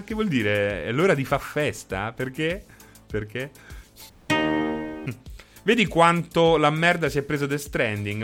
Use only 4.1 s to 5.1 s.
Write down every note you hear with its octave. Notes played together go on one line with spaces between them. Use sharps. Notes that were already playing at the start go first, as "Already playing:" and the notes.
D#2 D#4